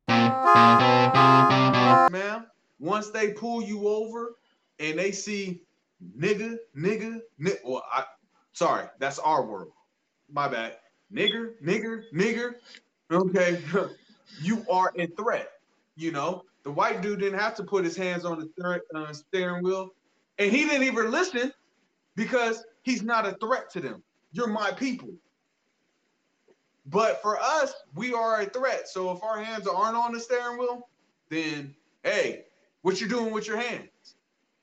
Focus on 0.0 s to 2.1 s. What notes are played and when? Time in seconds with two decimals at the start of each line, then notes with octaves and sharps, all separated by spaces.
0.09 A#2 C4
0.44 F4 G#4
0.55 A#2
0.79 B2 C4
1.14 C3 F4 G#4
1.49 C3 G3
1.73 B2
1.84 C4 F4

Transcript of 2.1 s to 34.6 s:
ma'am. Once they pull you over and they see nigga, nigga, nigga. Well, I sorry, that's our world. My bad. Nigger, nigger, nigger. Okay, you are a threat. You know, the white dude didn't have to put his hands on the uh, steering wheel, and he didn't even listen because he's not a threat to them. You're my people. But for us, we are a threat. So if our hands aren't on the steering wheel, then hey, what you doing with your hands?